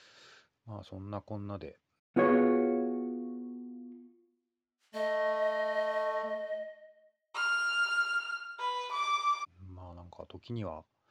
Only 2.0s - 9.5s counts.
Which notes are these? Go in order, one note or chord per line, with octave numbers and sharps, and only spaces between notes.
B3 F4 F#4 G#4 C#5
A3 D#5
F6
B4
D6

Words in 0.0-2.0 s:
まあそんなこんなで、